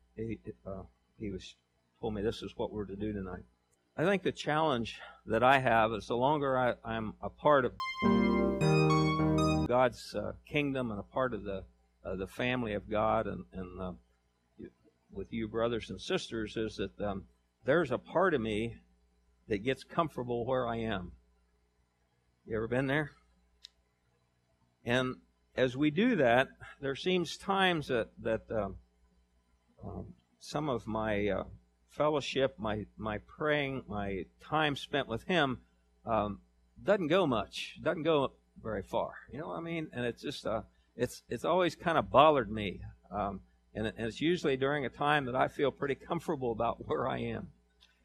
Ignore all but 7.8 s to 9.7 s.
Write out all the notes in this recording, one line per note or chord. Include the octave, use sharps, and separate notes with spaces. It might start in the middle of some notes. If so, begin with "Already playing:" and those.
Already playing: C6
C2 A#2 G3
D#2 D#3 G3 D#6
C#6
D#2 D#3 G3
D#6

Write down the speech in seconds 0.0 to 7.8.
he, uh, he was told me this is what we're to do tonight. I think the challenge that I have is the longer I, am a part of